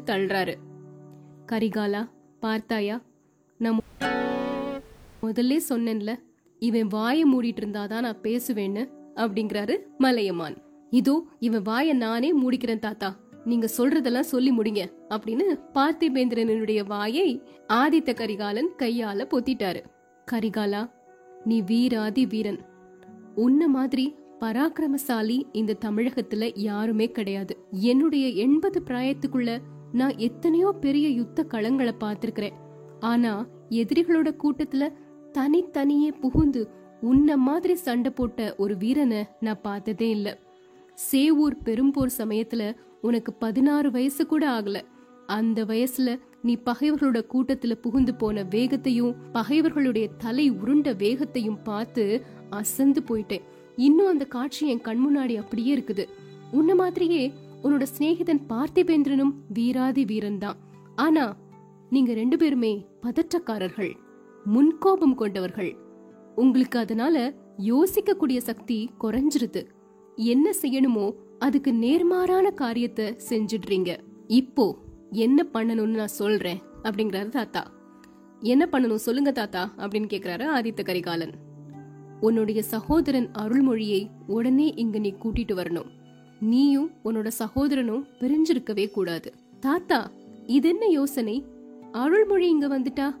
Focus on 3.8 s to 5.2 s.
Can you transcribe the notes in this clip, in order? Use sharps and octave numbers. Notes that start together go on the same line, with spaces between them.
D3 F#3 B3 C#4 A4 F#5 G#5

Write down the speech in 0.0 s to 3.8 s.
தள்ளுறாரு. கரிகாலா பார்த்தாயா நான்